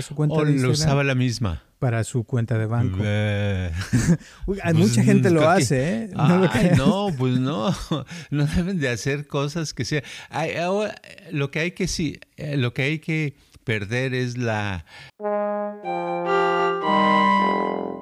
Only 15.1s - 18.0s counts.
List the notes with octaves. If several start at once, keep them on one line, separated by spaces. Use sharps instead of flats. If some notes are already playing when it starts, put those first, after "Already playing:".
G#3
F3 G5
G4 F6
D#3 G3 B5 C6
F1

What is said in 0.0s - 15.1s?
su cuenta ¿O de Instagram. lo usaba la misma? Para su cuenta de banco. Uy, pues, mucha gente lo hace, ¿eh? No, pues no. No deben de hacer cosas que sea. Lo que hay que sí, eh, lo que hay que perder es la,